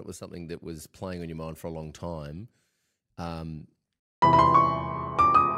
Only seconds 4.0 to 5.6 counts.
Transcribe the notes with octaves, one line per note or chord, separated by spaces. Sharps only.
E2 C3 E3 B5
B5
C6
C#6
D6
D#6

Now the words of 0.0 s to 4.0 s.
It was something that was playing on your mind for a long time. Um,